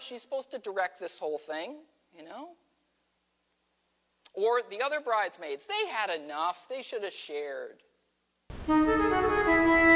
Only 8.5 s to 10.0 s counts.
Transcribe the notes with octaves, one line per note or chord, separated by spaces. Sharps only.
D#4
A4
G#4
F#4
A4
G#4
E4
E4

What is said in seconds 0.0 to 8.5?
She's supposed to direct this whole thing, you know? Or the other bridesmaids, they had enough. They should have shared.